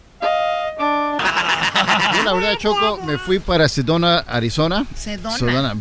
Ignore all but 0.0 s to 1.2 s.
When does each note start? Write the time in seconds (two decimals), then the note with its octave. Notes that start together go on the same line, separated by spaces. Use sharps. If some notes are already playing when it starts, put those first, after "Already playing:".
0.22 D#5 F5
0.79 D4 D6